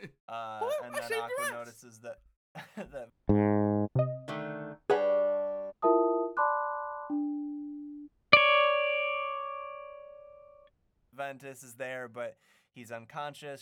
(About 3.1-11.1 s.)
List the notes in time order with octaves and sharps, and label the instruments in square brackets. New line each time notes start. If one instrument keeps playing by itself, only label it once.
[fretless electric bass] G#2
[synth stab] C3 D#5
[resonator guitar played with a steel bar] D3 D#3 A3
[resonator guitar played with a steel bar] G3 D4 C#5 [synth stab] G#4 B4 F#5
[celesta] E4 F4 A#4 E5 A5 D#6
D5 A5 B5 C6 D6 F#6
D4
[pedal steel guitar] C#5 D5